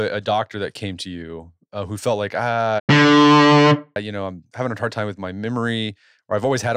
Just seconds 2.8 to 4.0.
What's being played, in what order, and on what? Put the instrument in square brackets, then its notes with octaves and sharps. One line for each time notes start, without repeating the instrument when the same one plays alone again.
[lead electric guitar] D3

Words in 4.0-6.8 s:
you know i'm having a hard time with my memory or i've always had